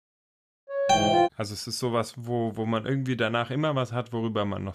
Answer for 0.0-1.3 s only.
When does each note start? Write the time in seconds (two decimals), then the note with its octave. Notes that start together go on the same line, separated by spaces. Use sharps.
0.69 C#5
0.89 G#2 E3 G5
1.11 F4